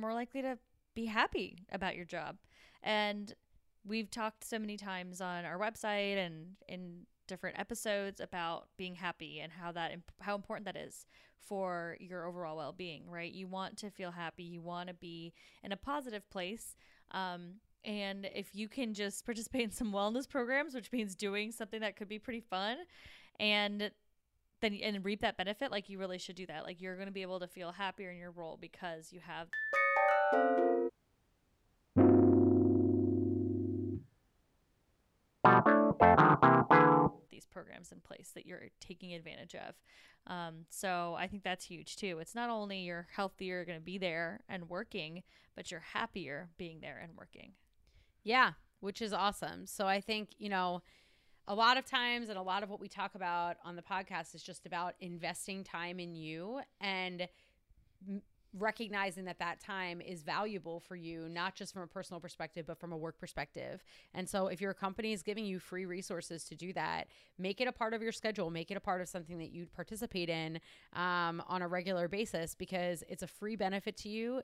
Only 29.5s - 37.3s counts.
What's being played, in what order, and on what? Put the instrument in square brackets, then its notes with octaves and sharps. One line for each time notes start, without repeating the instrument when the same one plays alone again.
[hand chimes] A6
C#5 D#6 A6 A#6 C#7
D5 G5 A5
E6 F#6
C4 C#4 A4 C5 F5
C4 F4 A#4
[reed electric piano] G2 A#3 C4 D#4 F4 F#4
[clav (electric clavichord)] B2 F3 G3 A4
A3 D4 E4 C#5 D5
F2 A3 A4 C5
D3 D#3 F3 G#3
C3 E3 A#3
D3 E3 A#3 G#4 B4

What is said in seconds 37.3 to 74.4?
these programs in place that you're taking advantage of. Um, so i think that's huge too. It's not only you're healthier going to be there and working but you're happier being there and working. Yeah, which is awesome. So I think, you know, a lot of times and a lot of what we talk about on the podcast is just about investing time in you and recognizing that that time is valuable for you not just from a personal perspective but from a work perspective. And so if your company is giving you free resources to do that make it a part of your schedule make it a part of something that you'd participate in um, on a regular basis because it's a free benefit to you.